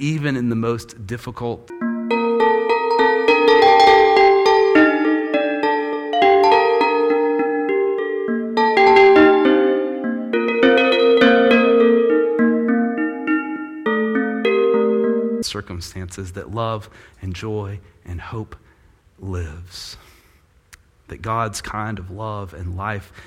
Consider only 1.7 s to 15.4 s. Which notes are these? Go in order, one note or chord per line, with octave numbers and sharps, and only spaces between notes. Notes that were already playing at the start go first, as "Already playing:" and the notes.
Already playing: F4
A#3
C4 A#4 A#5
C4 A4 A5
A4 A#4 A#5
A#5
C4 A4 A5
D4 A#4 A#5
A4 A5
G4 G5
A4 A5
G5
G4 A4 A5
G4 G5
A4 A5
D4 D#4 D#5
A4
D4 D5
D4 A4 A5
A4
F5
D4 G4 G5
A5
A4 A#4 A#5
D4 A#4 A#5
D4
D4
G4
A4
A#3
A#3 A4 A5
G4 G5
A#3 A5
G4 G5
D#4 G4 D#5
C4 D4 C5
D4
A#3
F4 A#4
A#4
C4 F4 C5
A#4
F4 A#4
A#4
A#3 C4 C5
A#3 A#4
A4
D#4
A#3
C4
D#4
D#4
D#4
A3 A4
C4
G4 A#4
A3
A#3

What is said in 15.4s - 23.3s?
circumstances that love and joy and hope lives. That God's kind of love and life